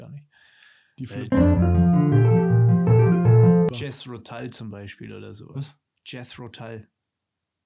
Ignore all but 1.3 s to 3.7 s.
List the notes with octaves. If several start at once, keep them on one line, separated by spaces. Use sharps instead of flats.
C4
F2 D4
F2
F4
F3
D3
A#2 G4
A4
F3
G4
A#2
F3
A#2 A4
G4
F3
F4
A#2 A4
F3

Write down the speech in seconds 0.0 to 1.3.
gar nicht. die Äh.